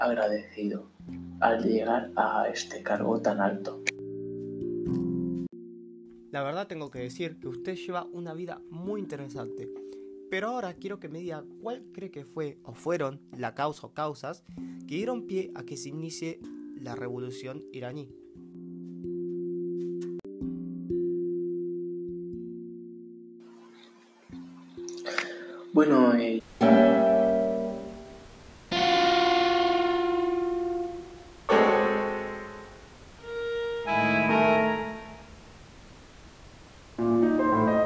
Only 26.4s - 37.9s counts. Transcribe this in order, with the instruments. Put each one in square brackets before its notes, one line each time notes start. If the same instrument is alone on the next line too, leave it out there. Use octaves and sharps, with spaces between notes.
[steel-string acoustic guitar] G3 A#3 C#4 E5 G5
[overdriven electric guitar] F4 F#4
[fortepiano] G#3 C4 F#4 A4 C#5
[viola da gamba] A#4
[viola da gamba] A2 D#3 G#3 [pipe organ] E4 [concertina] G#5
[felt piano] A3 [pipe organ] A#4 [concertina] G#5
[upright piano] A#2
A#2
D#4
C5
A2
D#5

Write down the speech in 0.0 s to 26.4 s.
agradecido al llegar a este cargo tan alto. La verdad tengo que decir que usted lleva una vida muy interesante. Pero ahora quiero que me diga cuál cree que fue o fueron la causa o causas que dieron pie a que se inicie la revolución iraní. Bueno, eh,